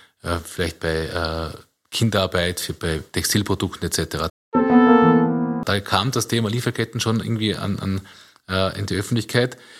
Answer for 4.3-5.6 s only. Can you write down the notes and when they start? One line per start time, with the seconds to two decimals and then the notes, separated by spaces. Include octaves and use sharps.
4.54 C4 A4
4.70 B3
4.87 A#3
5.02 E3